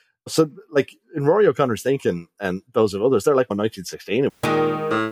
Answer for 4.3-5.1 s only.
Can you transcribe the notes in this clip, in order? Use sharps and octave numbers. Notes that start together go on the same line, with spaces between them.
A#2 D#3 G#3
A2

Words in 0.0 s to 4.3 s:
So, like in Rory O'Connor's thinking, and those of others, they're like, well, 1916, it